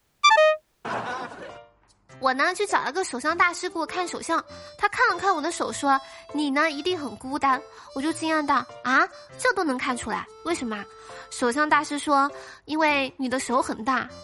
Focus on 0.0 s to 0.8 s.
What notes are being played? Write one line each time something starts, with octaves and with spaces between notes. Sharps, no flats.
D6
A5
D#5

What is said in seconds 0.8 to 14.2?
我呢去找了个手相大师给我看手相，他看了看我的手说：“你呢一定很孤单。”我就惊讶道：“啊，这都能看出来？为什么？”手相大师说：“因为你的手很大，